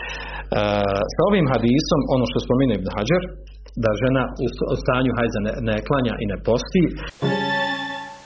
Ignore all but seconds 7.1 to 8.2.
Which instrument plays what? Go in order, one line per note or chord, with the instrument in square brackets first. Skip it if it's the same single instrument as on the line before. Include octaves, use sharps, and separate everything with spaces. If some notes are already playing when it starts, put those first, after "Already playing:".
[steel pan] C#3 F3 G3 [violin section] C#4 A5 A6